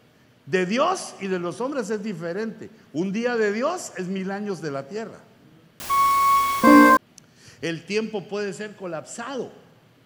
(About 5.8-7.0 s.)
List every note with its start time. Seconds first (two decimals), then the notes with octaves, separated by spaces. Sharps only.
5.90 C#6
6.63 A#3 D4 C5